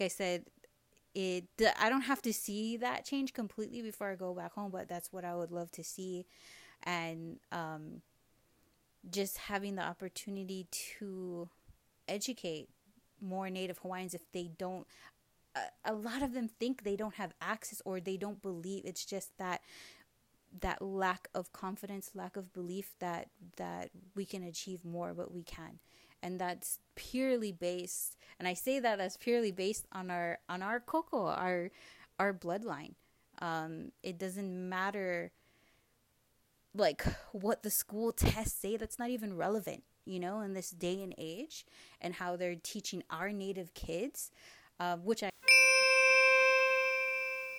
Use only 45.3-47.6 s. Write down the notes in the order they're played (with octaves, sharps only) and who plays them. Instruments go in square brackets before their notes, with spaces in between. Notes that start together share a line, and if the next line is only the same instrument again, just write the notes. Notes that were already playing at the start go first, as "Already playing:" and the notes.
[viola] C5 [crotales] D7 E7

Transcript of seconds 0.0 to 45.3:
I said, it I don't have to see that change completely before I go back home, but that's what I would love to see, and um, just having the opportunity to educate more Native Hawaiians if they don't. A, a lot of them think they don't have access or they don't believe. It's just that that lack of confidence, lack of belief that that we can achieve more, but we can, and that's purely based. And I say that as purely based on our on our koko, our our bloodline. Um, it doesn't matter like what the school tests say. That's not even relevant, you know, in this day and age, and how they're teaching our native kids, uh, which I